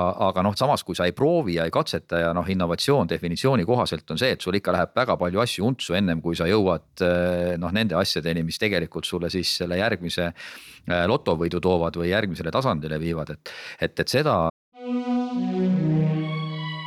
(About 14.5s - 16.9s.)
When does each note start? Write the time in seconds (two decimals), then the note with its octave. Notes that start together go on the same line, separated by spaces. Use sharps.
14.72 B3
15.32 F#3
15.69 D#3
16.12 C#6
16.46 B5